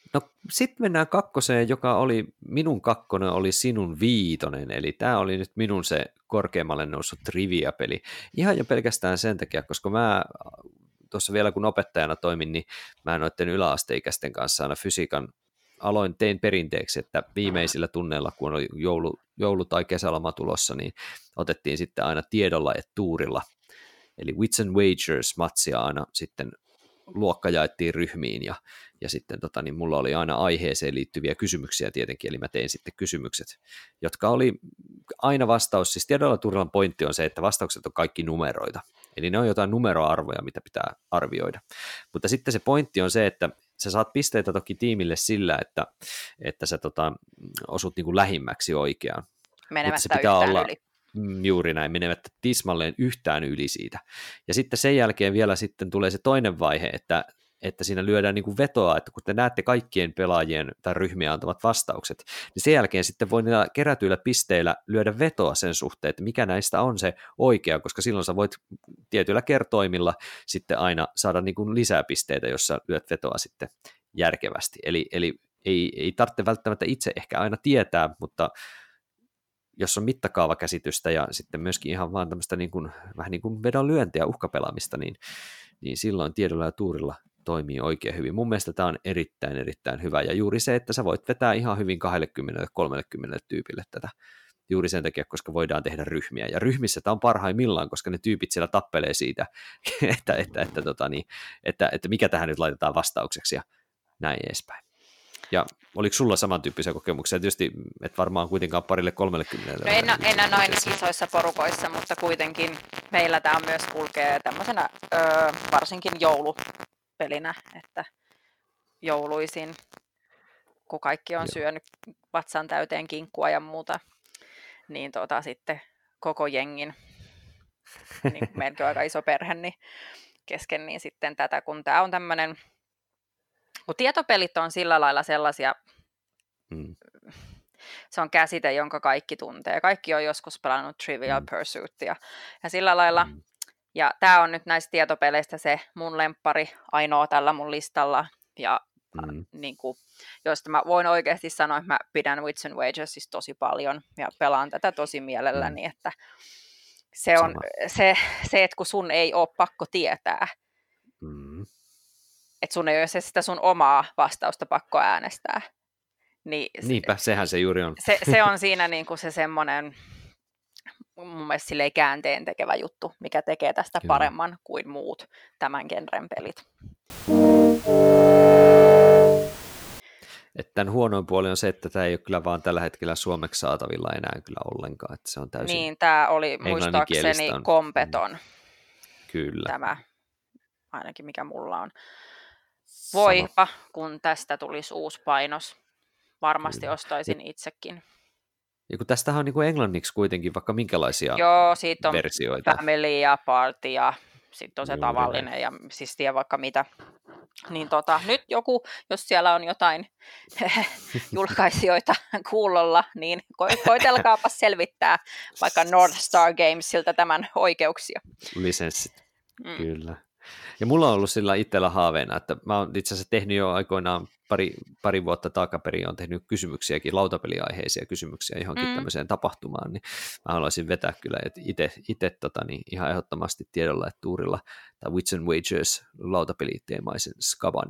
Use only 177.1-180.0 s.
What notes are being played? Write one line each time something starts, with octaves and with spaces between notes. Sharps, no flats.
G2 A#3 D#4
G2 D3 G4 A4 D#5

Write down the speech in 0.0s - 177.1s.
No sitten mennään kakkoseen, joka oli, minun kakkonen oli sinun viitonen, eli tämä oli nyt minun se korkeammalle noussut trivia-peli. Ihan jo pelkästään sen takia, koska mä tuossa vielä kun opettajana toimin, niin mä noiden yläasteikäisten kanssa aina fysiikan aloin, tein perinteeksi, että viimeisillä tunneilla, kun oli joulu, joulu- tai kesäloma tulossa, niin otettiin sitten aina tiedolla ja tuurilla, eli Wits and Wagers matsia aina sitten luokka jaettiin ryhmiin ja, ja sitten tota, niin mulla oli aina aiheeseen liittyviä kysymyksiä tietenkin, eli mä tein sitten kysymykset, jotka oli aina vastaus, siis tiedolla Turilan pointti on se, että vastaukset on kaikki numeroita, eli ne on jotain numeroarvoja, mitä pitää arvioida, mutta sitten se pointti on se, että sä saat pisteitä toki tiimille sillä, että, että sä tota, osut niin kuin lähimmäksi oikeaan. Menemättä mutta se pitää olla, yli. Mm, juuri näin, menevät tismalleen yhtään yli siitä. Ja sitten sen jälkeen vielä sitten tulee se toinen vaihe, että, että siinä lyödään niin kuin vetoa, että kun te näette kaikkien pelaajien tai ryhmien antamat vastaukset, niin sen jälkeen sitten voi niillä kerätyillä pisteillä lyödä vetoa sen suhteen, että mikä näistä on se oikea, koska silloin sä voit tietyillä kertoimilla sitten aina saada niin kuin lisää pisteitä, jos sä lyöt vetoa sitten järkevästi. Eli, eli ei, ei tarvitse välttämättä itse ehkä aina tietää, mutta jos on mittakaavakäsitystä ja sitten myöskin ihan vaan tämmöistä niin kuin, vähän niin kuin vedon lyöntiä uhkapelaamista, niin, niin silloin tiedolla ja tuurilla toimii oikein hyvin. Mun mielestä tämä on erittäin, erittäin hyvä. Ja juuri se, että sä voit vetää ihan hyvin 20-30 tyypille tätä juuri sen takia, koska voidaan tehdä ryhmiä. Ja ryhmissä tämä on parhaimmillaan, koska ne tyypit siellä tappelee siitä, että, että, että, tota niin, että, että mikä tähän nyt laitetaan vastaukseksi ja näin edespäin. Ja oliko sulla samantyyppisiä kokemuksia? Tietysti et varmaan kuitenkaan parille kolmelle No en, en noin isoissa porukoissa, mutta kuitenkin meillä tämä myös kulkee tämmöisenä ö, varsinkin joulupelinä, että jouluisin, kun kaikki on Joo. syönyt vatsan täyteen kinkkua ja muuta, niin tota, sitten koko jengin, niin meilläkin on aika iso perhe, niin kesken, niin sitten tätä, kun tämä on tämmöinen, kun tietopelit on sillä lailla sellaisia, mm. se on käsite, jonka kaikki tuntee. Kaikki on joskus pelannut Trivial mm. Pursuitia. Ja sillä lailla, mm. ja tämä on nyt näistä tietopeleistä se mun lempari ainoa tällä mun listalla, ja mm. niin kuin, josta mä voin oikeasti sanoa, että mä pidän Wits and Wages tosi paljon, ja pelaan tätä tosi mielelläni, mm. että se on se, se, että kun sun ei ole pakko tietää, mm. Että sun ei ole se sitä sun omaa vastausta pakko äänestää. Niin Niinpä, se, sehän se juuri on. Se, se on siinä niin kuin se semmoinen mun mielestä käänteen tekevä juttu, mikä tekee tästä Kyllä. paremman kuin muut tämän genren pelit.